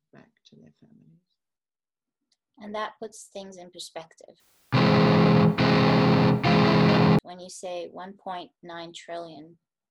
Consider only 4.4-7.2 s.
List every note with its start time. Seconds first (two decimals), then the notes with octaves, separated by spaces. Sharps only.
4.74 C3 E3 G#3 C4
5.59 C3 E3 G#3 C4
6.45 C3 E3 G#3 C4 F4
6.66 E4
6.88 D#4